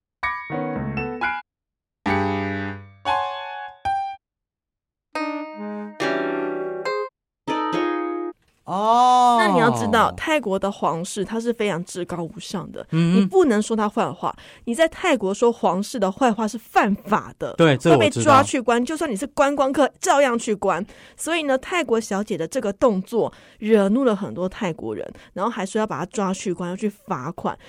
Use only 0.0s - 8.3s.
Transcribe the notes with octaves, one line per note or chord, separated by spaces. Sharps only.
B5 D6 G#6 A#6 C#7
D#3 B3 C#4
C#2 A3
B3 A4 E7
G#5 B5 F6 F#6 C7 D7
G2 G4 G#4 C#7
C#5 F#5 G#5 A5 C6
G5
D4 D#4
G#3
E3 G3 C#4 D4 F#4
G#4 C5
D#4 A4 B4 D5
D#4 F4 G#4 C#5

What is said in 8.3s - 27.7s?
哦。那你要知道，泰国的皇室他是非常至高无上的，嗯你不能说他坏话。你在泰国说皇室的坏话是犯法的，对会被抓去关。就算你是观光客，照样去关。所以呢，泰国小姐的这个动作惹怒了很多泰国人，然后还说要把她抓去关，要去罚款。